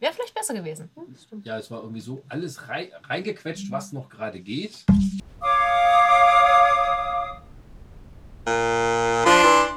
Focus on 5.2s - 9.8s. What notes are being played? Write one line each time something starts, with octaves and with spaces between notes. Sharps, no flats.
C#5 F5 D6 D#6
A#2
F3 D4 C6
E3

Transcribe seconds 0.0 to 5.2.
Wäre vielleicht besser gewesen. Ja, es war irgendwie so alles rei reingequetscht, was noch gerade geht.